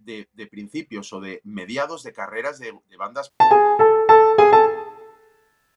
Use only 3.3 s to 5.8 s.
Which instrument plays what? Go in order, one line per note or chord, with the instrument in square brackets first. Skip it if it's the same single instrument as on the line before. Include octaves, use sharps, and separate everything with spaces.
[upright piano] A5
G#4 G#5
A4 A5
A4 A5
G#4 G#5
A4 A5